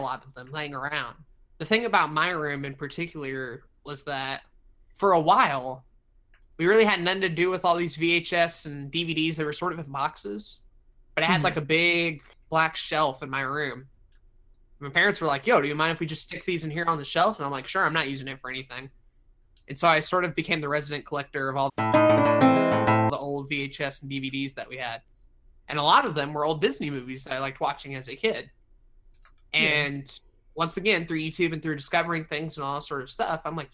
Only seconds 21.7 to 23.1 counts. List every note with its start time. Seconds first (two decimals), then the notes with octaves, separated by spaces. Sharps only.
21.78 A2
21.94 A2 D#4
22.09 A2
22.18 D4
22.25 A2
22.40 E3 C4
22.56 G#3
22.72 A2
22.87 A2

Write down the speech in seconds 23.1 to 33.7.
the old VHS and DVDs that we had. And a lot of them were old Disney movies that I liked watching as a kid. Yeah. And once again, through YouTube and through discovering things and all that sort of stuff, I'm like,